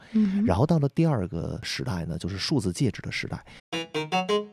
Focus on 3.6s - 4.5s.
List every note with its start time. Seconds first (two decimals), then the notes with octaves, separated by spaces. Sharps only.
3.73 E3
3.95 D#3
4.12 F#3
4.29 G#3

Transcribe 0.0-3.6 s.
嗯，然后到了第二个时代呢，就是数字介质的时代。